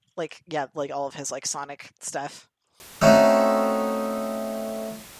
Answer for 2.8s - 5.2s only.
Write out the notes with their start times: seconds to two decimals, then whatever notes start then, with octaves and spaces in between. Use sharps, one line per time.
3.01 A3 C4 C#4 D#4 F#4 A4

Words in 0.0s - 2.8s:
Like yeah, like all of his like Sonic stuff.